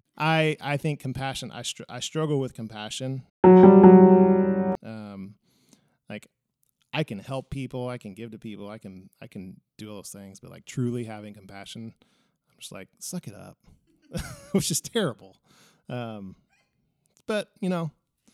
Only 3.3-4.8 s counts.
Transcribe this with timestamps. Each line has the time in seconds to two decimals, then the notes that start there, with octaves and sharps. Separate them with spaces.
3.44 F#3
3.63 G3
3.83 F#3